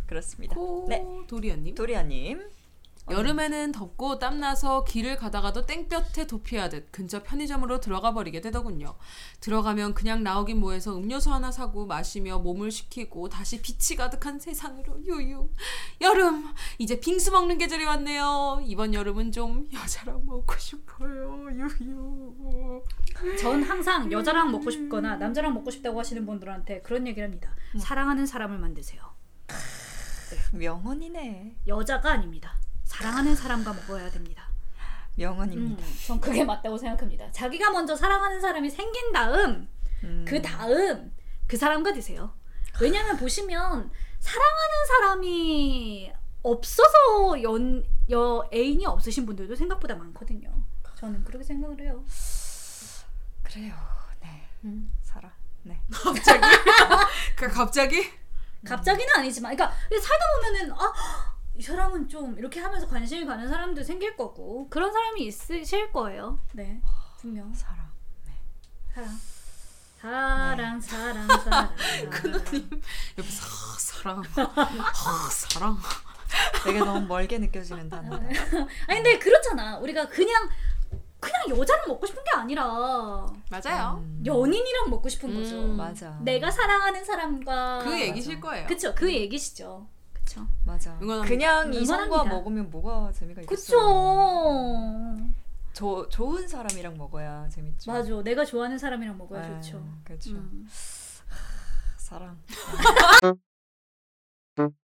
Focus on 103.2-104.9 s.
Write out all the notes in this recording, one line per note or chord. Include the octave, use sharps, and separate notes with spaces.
F#3
D3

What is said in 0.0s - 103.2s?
그렇습니다. 네. 코 도리아님. 도리아님 여름에는 덥고 땀나서 길을 가다가도 땡볕에 도피하듯 근처 편의점으로 들어가 버리게 되더군요. 들어가면 그냥 나오긴 뭐해서 음료수 하나 사고 마시며 몸을 식히고 다시 빛이 가득한 세상으로 유유. 여름 이제 빙수 먹는 계절이 왔네요. 이번 여름은 좀 여자랑 먹고 싶어요. 유유. 전 항상 여자랑 먹고 싶거나 남자랑 먹고 싶다고 하시는 분들한테 그런 얘기를 합니다. 사랑하는 사람을 만드세요. 명언이네 여자가 아닙니다. 사랑하는 사람과 먹어야 됩니다. 명언입니다 음, 전 그게 맞다고 생각합니다. 자기가 먼저 사랑하는 사람이 생긴 다음 음. 그 다음 그 사람과 드세요. 왜냐면 보시면 사랑하는 사람이 없어서 연, 여 애인이 없으신 분들도 생각보다 많거든요. 저는 그렇게 생각을 해요. 그래요 네 음. 살아 네 갑자기? 그 갑자기? 갑자기는 아니지만, 그러니까 살다 보면은 아. 이 사람은 좀 이렇게 하면서 관심이 가는 사람도 생길 거고 그런 사람이 있으실 거예요. 네, 분명 살아 사랑, 사랑, 사랑, 사랑. 큰언님 옆에서 아, 사랑, 아, 사랑. 되게 너무 멀게 느껴지는 단어 아니 근데 그렇잖아. 우리가 그냥 그냥 여자랑 먹고 싶은 게 아니라 맞아요. 음. 연인이랑 먹고 싶은 거죠. 음, 맞아 내가 사랑하는 사람과 그 얘기실 거예요. 그쵸 그 얘기시죠. 그쵸. 맞아 응원합니다. 그냥 이 성과 응원합니다. 먹으면 뭐가 재미가 있겠어 그쵸. 저 좋은 사람이랑 먹어야 재밌죠 맞아. 내가 좋아하는 사람이랑 먹어야 아, 좋죠. 그렇죠 음. 사랑